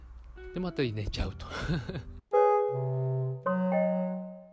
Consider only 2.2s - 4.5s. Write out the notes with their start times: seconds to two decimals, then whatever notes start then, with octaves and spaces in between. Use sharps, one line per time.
2.33 G#4 B4 C#5
2.71 C3
3.46 F#3 C#5 C6 D#6
3.72 D#5 G5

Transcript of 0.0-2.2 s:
でまた寝ちゃうと。